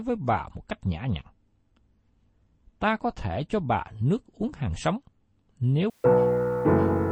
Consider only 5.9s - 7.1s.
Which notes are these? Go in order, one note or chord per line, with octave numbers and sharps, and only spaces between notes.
B1 B2 F#3 B4
F#1 F#2 E3 A3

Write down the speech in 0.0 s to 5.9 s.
với bà một cách nhã nhặn. Ta có thể cho bà nước uống hàng sống nếu